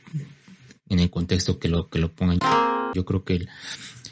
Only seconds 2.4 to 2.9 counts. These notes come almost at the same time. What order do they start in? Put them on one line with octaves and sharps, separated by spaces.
F4 C4 A#4 G#4 A#3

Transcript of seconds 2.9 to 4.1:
Yo creo que